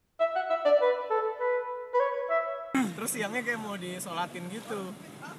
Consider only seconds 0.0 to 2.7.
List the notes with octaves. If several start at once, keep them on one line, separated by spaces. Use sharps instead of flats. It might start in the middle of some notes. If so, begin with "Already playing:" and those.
E5
F#5
E5
D5
B4
A4
B4
B4
C#5
E5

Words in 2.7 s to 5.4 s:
Terus siangnya kayak mau disolatin gitu.